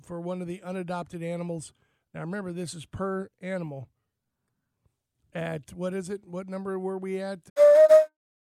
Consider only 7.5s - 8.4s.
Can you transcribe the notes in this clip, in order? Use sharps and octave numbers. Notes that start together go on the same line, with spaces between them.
D5
D#5
D#5